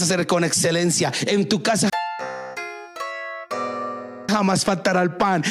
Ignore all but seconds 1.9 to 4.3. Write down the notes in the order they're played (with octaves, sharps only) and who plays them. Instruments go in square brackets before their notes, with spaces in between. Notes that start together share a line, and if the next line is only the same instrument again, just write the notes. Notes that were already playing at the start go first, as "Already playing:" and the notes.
[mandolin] F5 A5
[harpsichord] C2 C3
[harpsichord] F4 [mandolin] G#4
[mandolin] C#5 E5
[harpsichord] G#2 B2 [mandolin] D5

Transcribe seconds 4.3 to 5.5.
jamás faltará el pan,